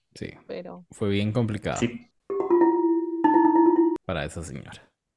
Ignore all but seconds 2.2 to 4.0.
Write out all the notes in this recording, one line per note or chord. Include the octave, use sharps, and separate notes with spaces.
G4
F#4
F4
E4
D#4
E4
D#4
E4
F4
E4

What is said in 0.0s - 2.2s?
Sí. Pero, Fue bien complicado Sí.